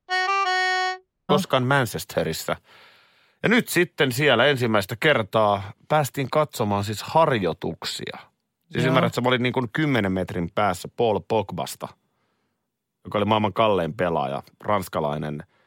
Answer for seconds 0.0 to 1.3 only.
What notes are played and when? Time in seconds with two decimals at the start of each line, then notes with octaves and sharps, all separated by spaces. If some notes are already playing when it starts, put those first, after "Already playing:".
0.10 F#4
0.28 G4
0.45 F#4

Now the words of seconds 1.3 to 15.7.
koskaan Manchesterissa. Ja nyt sitten siellä ensimmäistä kertaa päästiin katsomaan siis harjoituksia. Siis Joo. ymmärrät, että mä olin niin kuin 10 metrin päässä Paul Pogbasta, joka oli maailman kallein pelaaja, ranskalainen